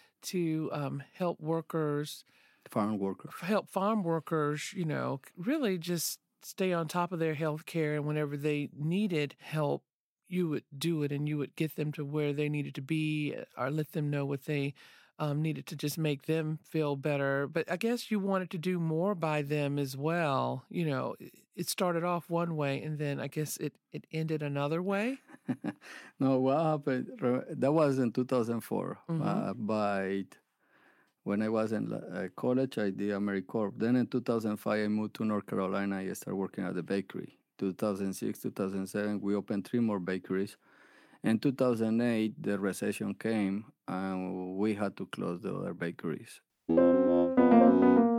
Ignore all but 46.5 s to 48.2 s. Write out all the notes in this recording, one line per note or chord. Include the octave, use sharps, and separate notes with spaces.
E2
F2 C4
F#2
F2
F2 B3
A#3
C4
F#2 B3
B3
A#3